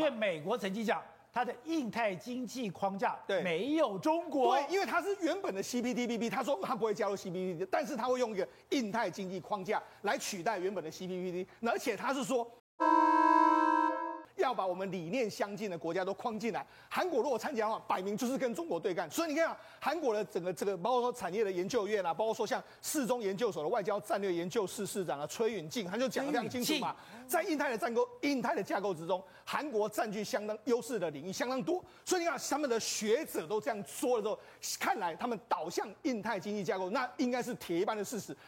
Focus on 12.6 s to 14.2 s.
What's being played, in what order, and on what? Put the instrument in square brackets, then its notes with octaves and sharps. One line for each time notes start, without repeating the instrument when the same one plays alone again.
[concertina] D#4 E4 C5